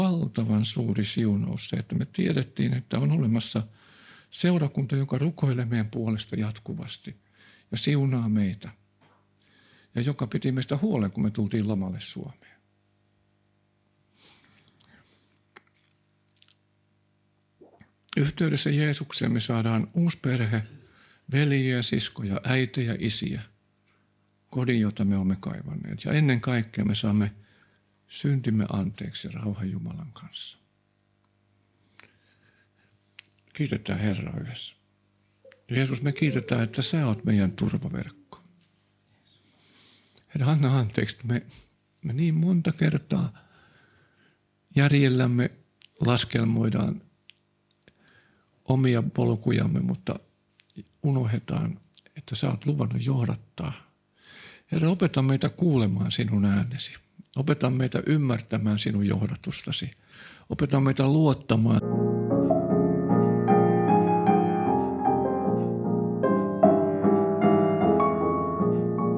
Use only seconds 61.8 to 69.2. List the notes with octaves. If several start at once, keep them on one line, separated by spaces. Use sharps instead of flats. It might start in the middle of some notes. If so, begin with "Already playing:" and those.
Already playing: A#2 F3 G#3 C5
A#2 F3 G#3
F2 C#3 F3 G#3 C#5
E5
F2 C#3 F3 G#3
A#2 F3 G#3
A#2 F3 G#3 G5
G#2 F3 G#3 G#5
G#5
G#2 F3 G#3 G5
F2 C3 G3 G#5
G#5
F2 C3 G3 G5
C5
A#2 F3 G#3 C5
A#2 F3 G#3 A#4
G2 E3 G3 C5
G2 E3 G3 E5
G#2 E3 G3
G#2 E3 G3 F5
F2 E3 G#3 F5
C#6
F2 E3 G#3
A#2 F3 G#3
A#2 F3 G#3 C#6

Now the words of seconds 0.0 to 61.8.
valtavan suuri siunaus se, että me tiedettiin, että on olemassa seurakunta, joka rukoilee meidän puolesta jatkuvasti ja siunaa meitä. Ja joka piti meistä huolen, kun me tultiin lomalle Suomeen. Yhteydessä Jeesukseen me saadaan uusi perhe, veljiä, siskoja, äitejä, isiä, kodin, jota me olemme kaivanneet. Ja ennen kaikkea me saamme syntimme anteeksi rauhan Jumalan kanssa. Kiitetään Herraa yhdessä. Jeesus, me kiitetään, että sä oot meidän turvaverkko. Herra, anna anteeksi, me, me niin monta kertaa järjellämme laskelmoidaan omia polkujamme, mutta unohdetaan, että sä oot luvannut johdattaa. Herra, opeta meitä kuulemaan sinun äänesi. Opeta meitä ymmärtämään sinun johdatustasi. Opeta meitä luottamaan